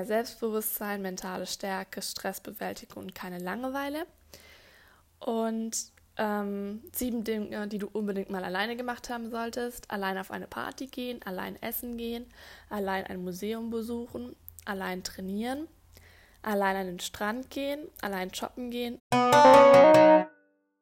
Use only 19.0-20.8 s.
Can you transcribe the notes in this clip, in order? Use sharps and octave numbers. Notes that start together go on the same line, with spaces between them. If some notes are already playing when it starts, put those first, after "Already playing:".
B3
D4
C4
B3 C#4
F#3
D#4
F#3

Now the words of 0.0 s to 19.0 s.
Selbstbewusstsein, mentale Stärke, Stressbewältigung und keine Langeweile. Und ähm, sieben Dinge, die du unbedingt mal alleine gemacht haben solltest. Allein auf eine Party gehen, allein essen gehen, allein ein Museum besuchen, allein trainieren, allein an den Strand gehen, allein shoppen gehen